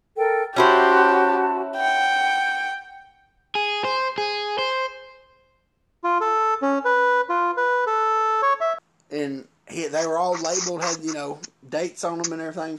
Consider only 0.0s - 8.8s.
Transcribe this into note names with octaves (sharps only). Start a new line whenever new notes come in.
A4 A#4 G5
C#4 E4 F#4 G4 C5 A5
F#5 G5
G#4
C5
G#4
C5
F4
A4
C#4
B4
F4
B4
A4
C#5
E5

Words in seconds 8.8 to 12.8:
and he, they were all labeled, had you know dates on them and everything.